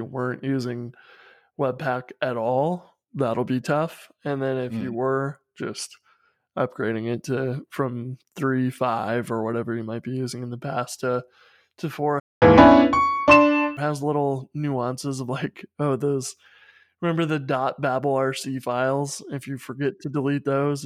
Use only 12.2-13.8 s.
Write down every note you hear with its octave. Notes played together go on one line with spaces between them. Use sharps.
D#2 G#2 E3
B3 C#4 D4 E4 B4
C#6
D4 C6 E7